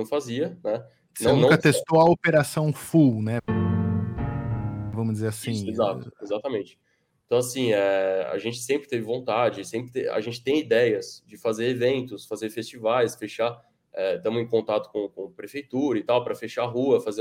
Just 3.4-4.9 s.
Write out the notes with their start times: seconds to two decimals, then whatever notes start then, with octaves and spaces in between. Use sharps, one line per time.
3.48 G2 A#2 F3 A3
4.16 D1 A#2 C#3
4.51 G#2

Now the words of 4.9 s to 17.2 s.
Vamos dizer assim. Isso, exato, exatamente. Então, assim, é, a gente sempre teve vontade, sempre te, a gente tem ideias de fazer eventos, fazer festivais, fechar. Estamos é, em contato com, com a prefeitura e tal, para fechar a rua, fazer